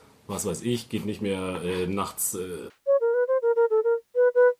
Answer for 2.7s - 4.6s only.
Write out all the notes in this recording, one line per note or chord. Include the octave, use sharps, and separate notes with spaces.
C#5
A#4
B4
C5
A#4
A#4
A4
A#4
B4
B4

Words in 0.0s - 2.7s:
was weiß ich, geht nicht mehr äh, nachts äh,